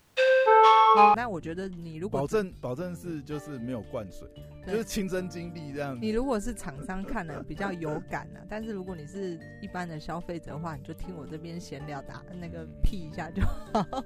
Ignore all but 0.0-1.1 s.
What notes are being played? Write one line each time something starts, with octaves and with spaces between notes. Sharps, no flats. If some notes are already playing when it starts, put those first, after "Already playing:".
C5
A4
C#6
G#3 G#5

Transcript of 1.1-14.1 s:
但我觉得你如果保证保证是就是没有灌水，就是亲身经历这样子。你如果是厂商看的比较有感啊，但是如果你是一般的消费者的话，你就听我这边闲聊打那个屁一下就好。